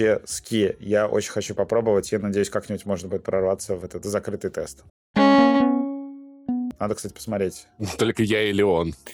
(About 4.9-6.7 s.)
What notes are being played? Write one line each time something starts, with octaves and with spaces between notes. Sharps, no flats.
G#3 C#4
A#3
B3
B3